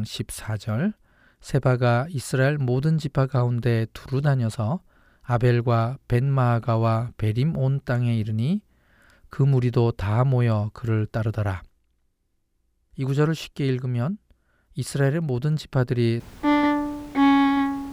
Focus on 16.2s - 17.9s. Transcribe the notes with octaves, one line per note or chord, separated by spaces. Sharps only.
D4
C#4